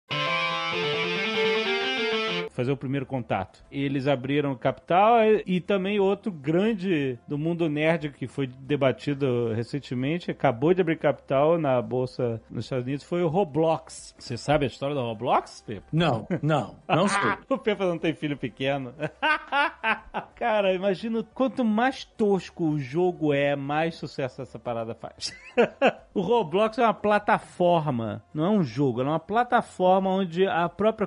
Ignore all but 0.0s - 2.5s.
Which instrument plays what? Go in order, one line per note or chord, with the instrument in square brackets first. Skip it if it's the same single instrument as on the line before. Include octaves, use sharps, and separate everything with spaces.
[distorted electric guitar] D3 [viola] C5
[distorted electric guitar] E3
[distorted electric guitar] F3 [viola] A4
[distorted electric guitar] D3
E3
F3
G3
A3
[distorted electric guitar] G3 [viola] A4
[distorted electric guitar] G3
A3
[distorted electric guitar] A#3 [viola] G4
[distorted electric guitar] C4
[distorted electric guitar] A#3 [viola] A4
[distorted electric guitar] A3
F3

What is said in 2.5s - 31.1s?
fazer o primeiro contato. Eles abriram capital e também outro grande do mundo nerd que foi debatido recentemente, acabou de abrir capital na bolsa nos Estados Unidos, foi o Roblox. Você sabe a história do Roblox, Pepa? Não, não, não sei. o Pepa não tem filho pequeno. Cara, imagina quanto mais tosco o jogo é, mais sucesso essa parada faz. o Roblox é uma plataforma, não é um jogo, é uma plataforma onde a própria